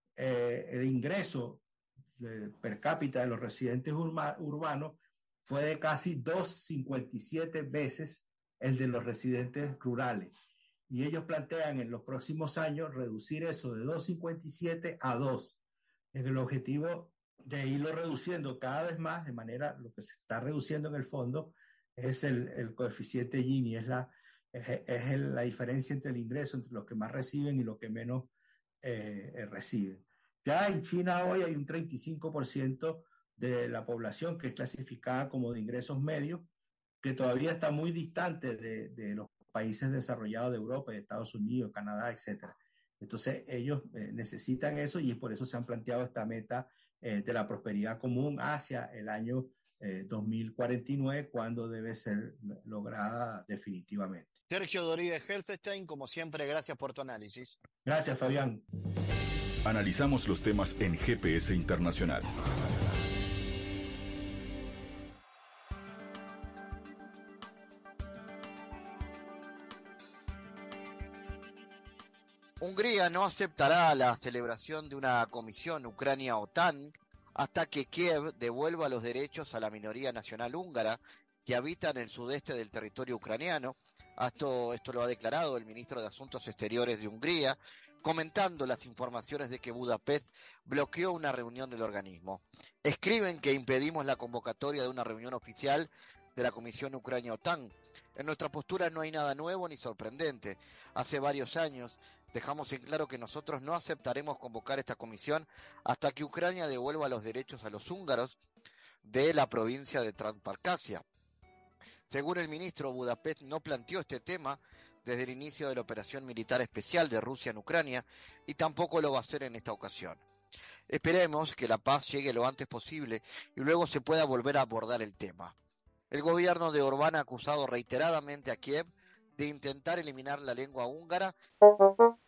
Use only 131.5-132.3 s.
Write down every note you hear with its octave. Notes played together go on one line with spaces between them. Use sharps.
G#3
G3
A#3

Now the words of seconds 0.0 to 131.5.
el ingreso per cápita de los residentes urba, urbanos fue de casi 2,57 veces el de los residentes rurales. Y ellos plantean en los próximos años reducir eso de 2,57 a 2, en el objetivo de irlo reduciendo cada vez más, de manera, lo que se está reduciendo en el fondo es el, coeficiente Gini, es la, es, es la diferencia entre el ingreso, entre los que más reciben y los que menos eh, reciben. Ya en China hoy hay un 35% de la población que es clasificada como de ingresos medios, que todavía está muy distante de, de los países desarrollados de Europa, de Estados Unidos, Canadá, etcétera. Entonces ellos eh, necesitan eso y por eso se han planteado esta meta de la prosperidad común hacia el año 2049, cuando debe ser lograda definitivamente. Sergio Doribe Helfestein, como siempre, gracias por tu análisis. Gracias, Fabián. Analizamos los temas en GPS Internacional. Hungría no aceptará la celebración de una comisión Ucrania-OTAN hasta que Kiev devuelva los derechos a la minoría nacional húngara que habita en el sudeste del territorio ucraniano. Esto, esto lo ha declarado el ministro de Asuntos Exteriores de Hungría, comentando las informaciones de que Budapest bloqueó una reunión del organismo. Escriben que impedimos la convocatoria de una reunión oficial de la Comisión Ucrania-OTAN. En nuestra postura no hay nada nuevo ni sorprendente. Hace varios años dejamos en claro que nosotros no aceptaremos convocar esta comisión hasta que Ucrania devuelva los derechos a los húngaros de la provincia de Transparcasia. Según el ministro, Budapest no planteó este tema desde el inicio de la operación militar especial de Rusia en Ucrania y tampoco lo va a hacer en esta ocasión. Esperemos que la paz llegue lo antes posible y luego se pueda volver a abordar el tema. El gobierno de Orbán ha acusado reiteradamente a Kiev de intentar eliminar la lengua húngara